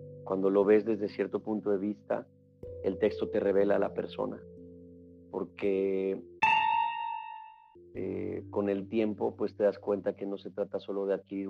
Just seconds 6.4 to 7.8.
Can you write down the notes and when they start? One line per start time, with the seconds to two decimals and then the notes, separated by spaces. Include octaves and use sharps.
6.43 A5 A#5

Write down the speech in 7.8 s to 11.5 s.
eh, con el tiempo pues te das cuenta que no se trata solo de adquirir